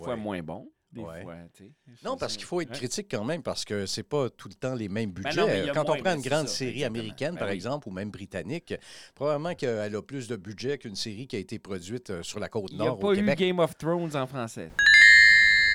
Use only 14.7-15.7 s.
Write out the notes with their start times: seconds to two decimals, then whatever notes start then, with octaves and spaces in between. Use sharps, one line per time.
14.79 G#6
14.86 A6
14.94 C7
15.02 A#6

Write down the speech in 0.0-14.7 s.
fois moins bon, des Ouais. fois, tu sais. Non, parce qu'il faut être critique quand même, parce que c'est pas tout le temps les mêmes budgets. Ben non, mais a Quand moins, on prend une grande ça, série exactement. américaine, Ben par oui. exemple, ou même britannique, probablement qu'elle a plus de budget qu'une série qui a été produite euh, sur la côte Il n'y a nord pas au eu Québec. Game of Thrones en français.